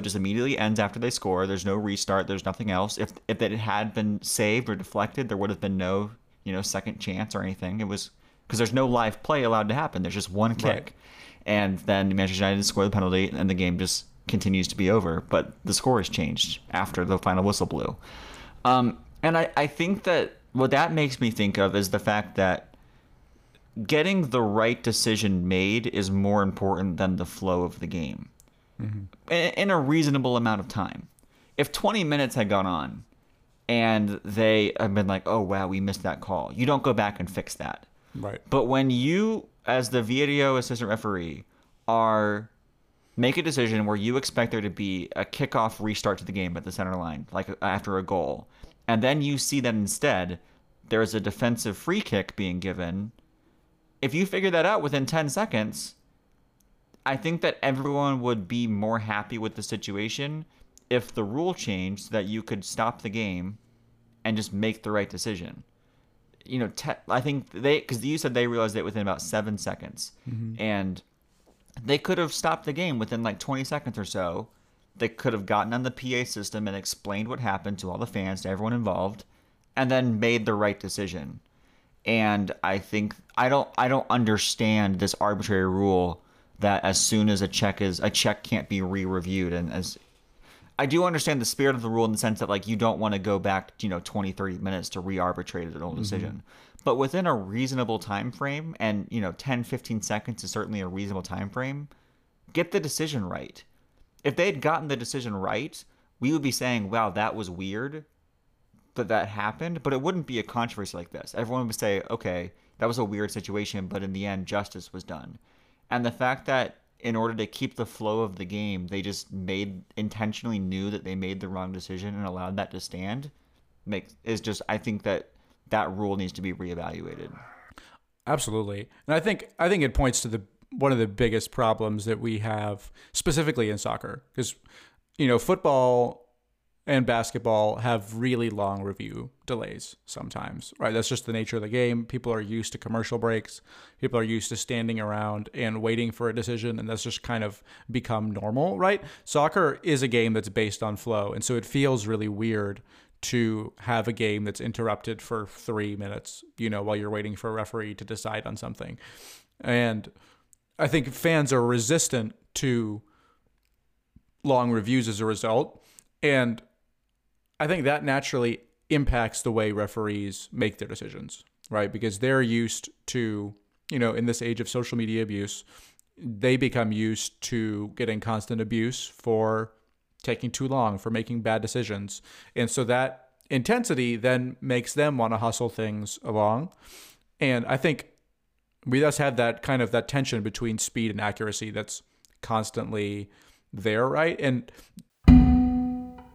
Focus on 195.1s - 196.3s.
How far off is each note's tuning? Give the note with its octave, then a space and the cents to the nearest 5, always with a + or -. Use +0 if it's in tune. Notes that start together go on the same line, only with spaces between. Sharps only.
B3 +20